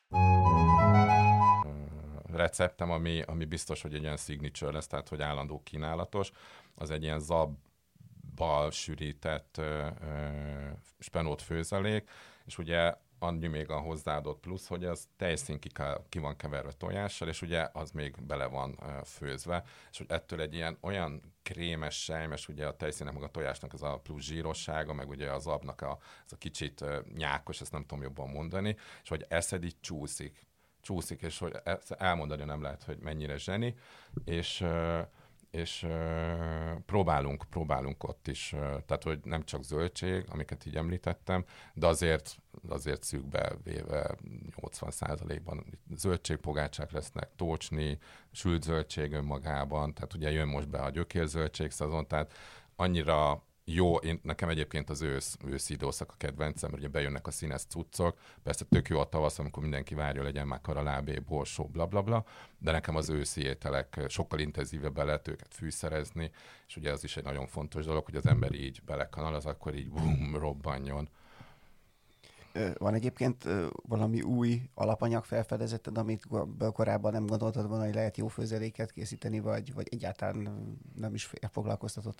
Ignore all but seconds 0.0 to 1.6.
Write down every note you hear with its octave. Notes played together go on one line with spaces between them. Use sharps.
F#2 G#5
E2 B5
G#5
B5
G#2 E5
F#5
G#5
B5